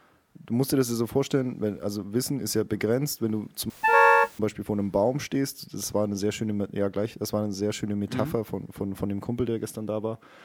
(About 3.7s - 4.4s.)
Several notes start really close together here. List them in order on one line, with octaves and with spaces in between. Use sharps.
A5 A#4 C#5